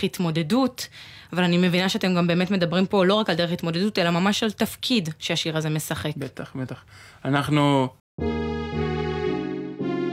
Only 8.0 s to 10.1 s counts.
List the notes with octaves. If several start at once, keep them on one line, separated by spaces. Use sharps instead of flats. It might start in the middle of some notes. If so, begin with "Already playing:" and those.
D#2 D#3 A#3 G#4
D#2 D#3 A#3 F#4
C#3 F#3 C4 D#4 G#4
C#3 F#3 C4 D#4 F4 G#4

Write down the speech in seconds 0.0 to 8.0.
התמודדות, אבל אני מבינה שאתם גם באמת מדברים פה לא רק על דרך התמודדות, אלא ממש על תפקיד שהשיר הזה משחק. בטח, בטח. אנחנו,